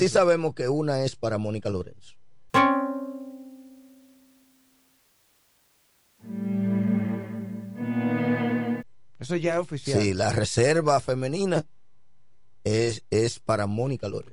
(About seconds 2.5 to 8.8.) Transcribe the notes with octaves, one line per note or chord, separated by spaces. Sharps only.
C4 C#4 C#5 D5
A2 G3
A#2 D#3 B3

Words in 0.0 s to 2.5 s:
Sí sabemos que una es para Mónica Lorenzo.